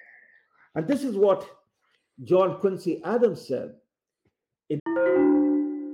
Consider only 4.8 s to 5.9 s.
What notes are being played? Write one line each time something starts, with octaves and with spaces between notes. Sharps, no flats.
E4
C5
F#4
D4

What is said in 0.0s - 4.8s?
And this is what John Quincy Adams said in